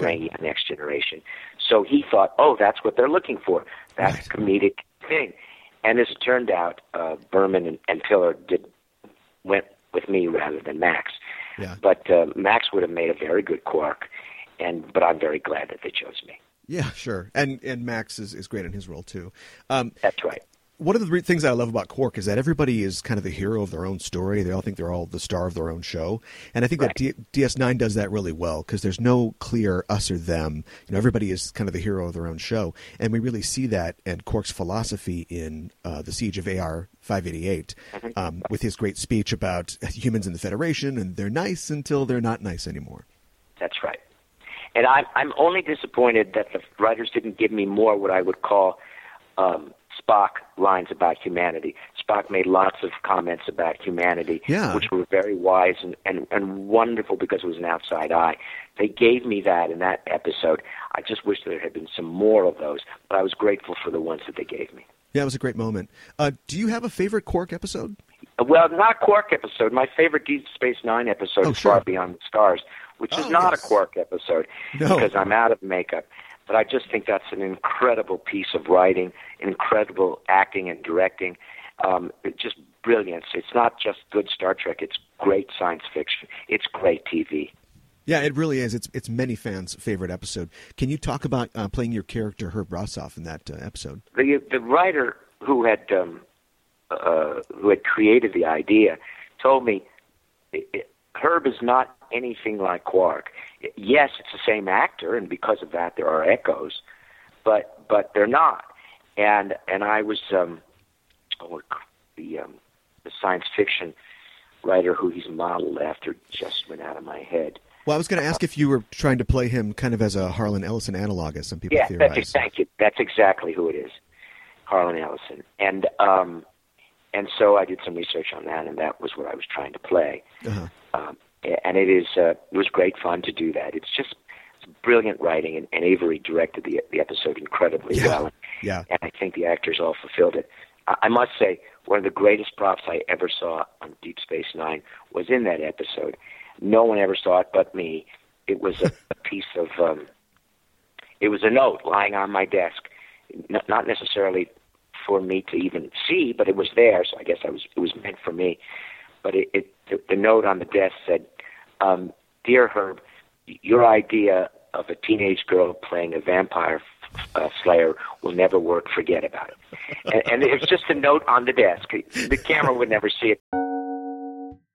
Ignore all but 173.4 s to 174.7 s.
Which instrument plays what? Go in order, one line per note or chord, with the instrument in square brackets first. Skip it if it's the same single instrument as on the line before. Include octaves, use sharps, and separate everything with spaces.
[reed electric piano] C#4 A#4 F#5